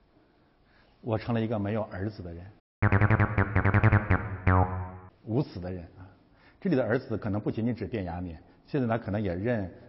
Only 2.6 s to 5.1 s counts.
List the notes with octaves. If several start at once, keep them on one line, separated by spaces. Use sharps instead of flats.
G#2
G2
G#2
A2
G#2
G2
F#2
G2
G#2
A2
G#2
F#2
F#2